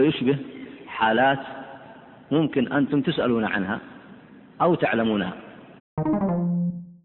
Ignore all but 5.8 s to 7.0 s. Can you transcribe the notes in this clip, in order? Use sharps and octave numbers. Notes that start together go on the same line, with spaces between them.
D#3
D#4
G#3
G3
F3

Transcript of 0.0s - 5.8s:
يشبه حالات ممكن أنتم تسألون عنها أو تعلمونها.